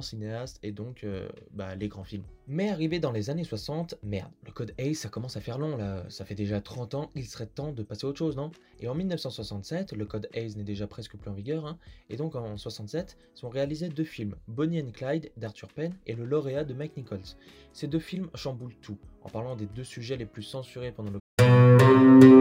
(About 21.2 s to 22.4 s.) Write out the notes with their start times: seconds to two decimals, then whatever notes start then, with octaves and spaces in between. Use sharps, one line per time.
21.39 B2
21.79 C3
22.21 C3